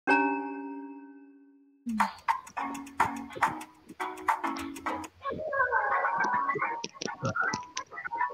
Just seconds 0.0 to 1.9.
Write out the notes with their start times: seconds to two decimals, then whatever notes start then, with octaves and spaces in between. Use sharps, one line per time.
0.07 C#4 D4 G4 C#5 G#5 A#5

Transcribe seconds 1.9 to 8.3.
Thank.